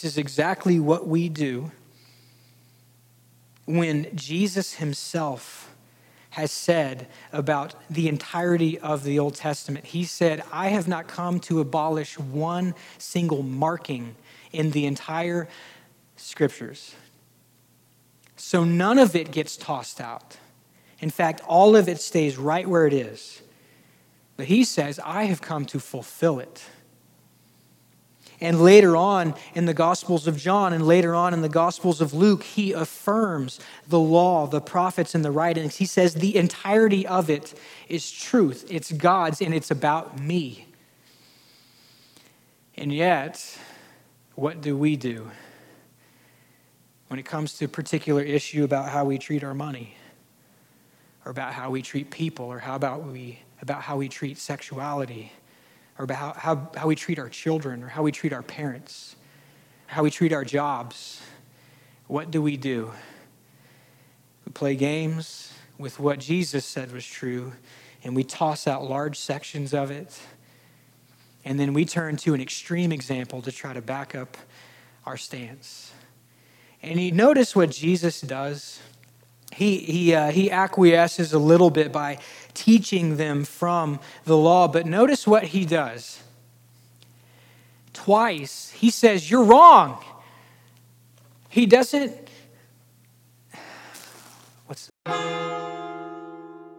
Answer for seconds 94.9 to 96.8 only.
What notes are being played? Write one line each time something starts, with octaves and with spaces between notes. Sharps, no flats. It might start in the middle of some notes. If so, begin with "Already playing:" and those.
E3 F4 G#4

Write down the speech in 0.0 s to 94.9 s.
is exactly what we do when Jesus himself has said about the entirety of the Old Testament. He said, I have not come to abolish one single marking in the entire scriptures. So none of it gets tossed out. In fact, all of it stays right where it is. But he says, I have come to fulfill it. And later on in the Gospels of John and later on in the Gospels of Luke, he affirms the law, the prophets, and the writings. He says the entirety of it is truth, it's God's, and it's about me. And yet, what do we do when it comes to a particular issue about how we treat our money, or about how we treat people, or how about, we, about how we treat sexuality? Or about how, how, we treat our children, or how we treat our parents, how we treat our jobs. What do we do? We play games with what Jesus said was true, and we toss out large sections of it. And then we turn to an extreme example to try to back up our stance. And you notice what Jesus does he, he, uh, he acquiesces a little bit by teaching them from the law, but notice what he does. Twice, he says, You're wrong. He doesn't, what's,